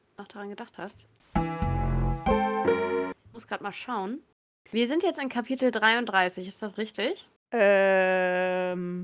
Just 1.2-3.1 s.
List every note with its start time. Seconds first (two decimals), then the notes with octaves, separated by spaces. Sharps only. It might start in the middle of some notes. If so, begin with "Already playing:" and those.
1.35 D#3 E3 D4
1.62 F1
2.26 G#3 C4 A4 C5 G5
2.65 F#2 A#4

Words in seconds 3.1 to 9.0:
Ich muss grad mal schauen. Wir sind jetzt in Kapitel 33, ist das richtig? Ähm.